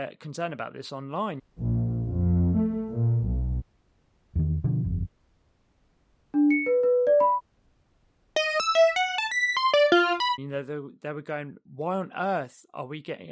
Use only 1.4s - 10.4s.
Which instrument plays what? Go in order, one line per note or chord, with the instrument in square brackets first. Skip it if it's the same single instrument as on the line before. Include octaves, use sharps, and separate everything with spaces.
[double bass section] A#1
F2
A3
A#2
B1
[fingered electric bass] E2 D#3
B2 D3 F3
G1 F2
[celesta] D4
C#7
B4
B4
D5
B5
[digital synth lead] D#5
E6
E5
F#5
A5
B6
C6
D5
F4
B5